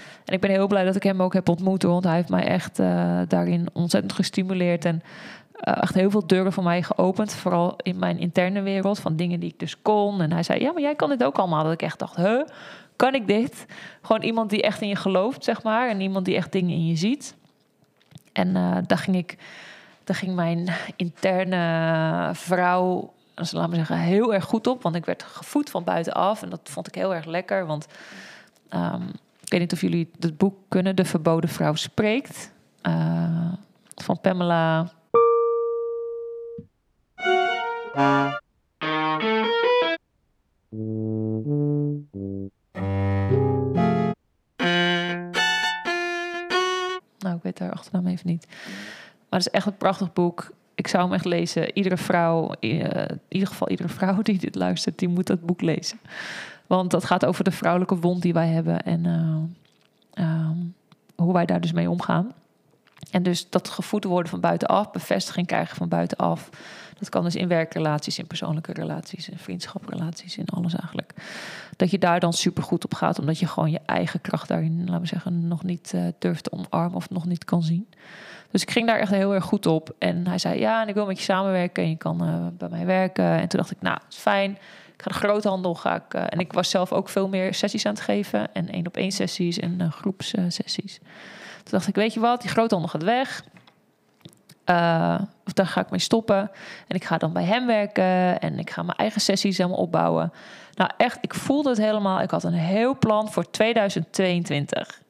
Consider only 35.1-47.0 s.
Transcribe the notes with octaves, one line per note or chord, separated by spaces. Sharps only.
A#4 D6
F#4 F5 F#5
A#4
C#3 D5 F5
D#3
A3
A#4
B4
E4
A2
D3
G2
G2
C3 G4 G#4
F3 A3 G#4 F5
F3
F#5 A5
F4
F#4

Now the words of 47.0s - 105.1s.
Nou, ik weet haar achternaam even niet. Maar het is echt een prachtig boek. Ik zou hem echt lezen. Iedere vrouw, uh, in ieder geval iedere vrouw die dit luistert, die moet dat boek lezen. Want dat gaat over de vrouwelijke wond die wij hebben. En uh, um, hoe wij daar dus mee omgaan. En dus dat gevoed worden van buitenaf, bevestiging krijgen van buitenaf. Dat kan dus in werkrelaties, in persoonlijke relaties, in vriendschaprelaties, in alles eigenlijk. Dat je daar dan super goed op gaat, omdat je gewoon je eigen kracht daarin, laten we zeggen, nog niet uh, durft te omarmen of nog niet kan zien. Dus ik ging daar echt heel erg goed op. En hij zei: Ja, en ik wil met je samenwerken en je kan uh, bij mij werken. En toen dacht ik: Nou, is fijn. Ik ga de groothandel. Ga ik, uh, en ik was zelf ook veel meer sessies aan het geven. En één op één sessies en groepssessies. Toen dacht ik, weet je wat, die groothandel gaat weg. Uh, of daar ga ik mee stoppen. En ik ga dan bij hem werken. En ik ga mijn eigen sessies helemaal opbouwen. Nou echt, ik voelde het helemaal. Ik had een heel plan voor 2022.